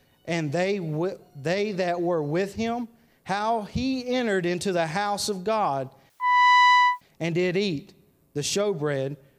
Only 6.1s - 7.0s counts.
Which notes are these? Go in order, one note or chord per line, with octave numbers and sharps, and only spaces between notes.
B5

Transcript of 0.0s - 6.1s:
And they, they that were with him, how he entered into the house of God